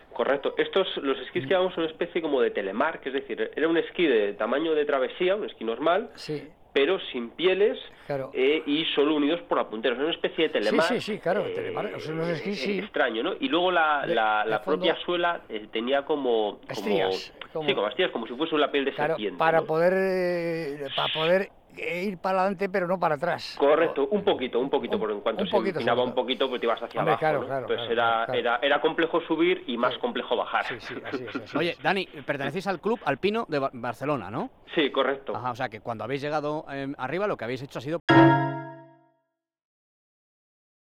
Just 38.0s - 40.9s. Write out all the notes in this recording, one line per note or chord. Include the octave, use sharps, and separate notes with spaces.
C#3 E4 F5 A#5 G#6